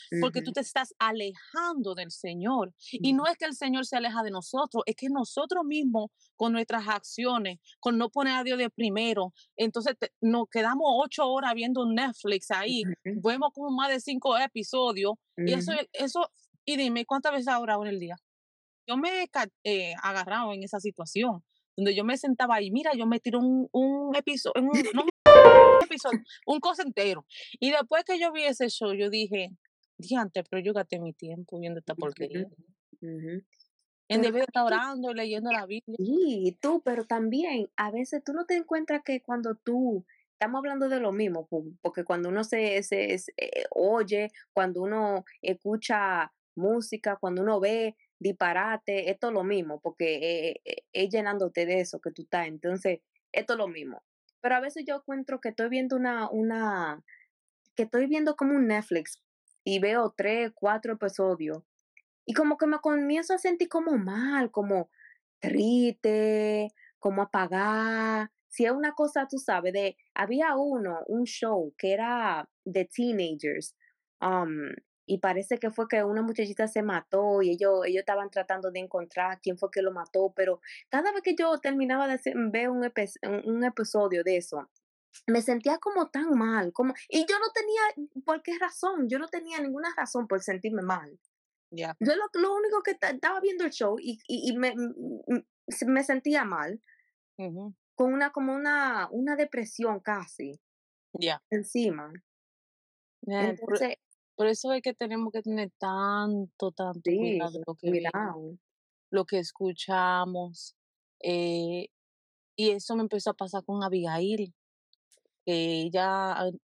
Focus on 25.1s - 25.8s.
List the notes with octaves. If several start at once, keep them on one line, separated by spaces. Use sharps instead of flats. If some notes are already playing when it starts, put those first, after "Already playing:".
D5
C5
A#4
C5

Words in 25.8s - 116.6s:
episodio, un cosa entero. Y después que yo vi ese show, yo dije, diante, pero yo gasté mi tiempo viendo esta porquería. En vez de estar orando y leyendo la Biblia. Sí, tú, pero también a veces tú no te encuentras que cuando tú, estamos hablando de lo mismo, porque cuando uno se, se, eh, oye, cuando uno escucha música, cuando uno ve disparate, esto es lo mismo, porque eh, eh, es llenándote de eso que tú estás. Entonces, esto es lo mismo. Pero a veces yo encuentro que estoy viendo una, una, que estoy viendo como un Netflix y veo tres, cuatro episodios y como que me comienzo a sentir como mal, como triste, como apagar. Si es una cosa, tú sabes, de, había uno, un show que era de teenagers, um, y parece que fue que una muchachita se mató y ellos, ellos estaban tratando de encontrar quién fue que lo mató, pero cada vez que yo terminaba de ver un, un episodio de eso, me sentía como tan mal, como, y yo no tenía, ¿por qué razón? Yo no tenía ninguna razón por sentirme mal. ya Yo lo, único que estaba viendo el show y, y, me, me, sentía mal, con una, como una, una depresión casi, ya encima. Entonces, por eso es que tenemos que tener tanto, tanto cuidado de lo que lo que escuchamos. Eh, y eso me empezó a pasar con Abigail, que ella,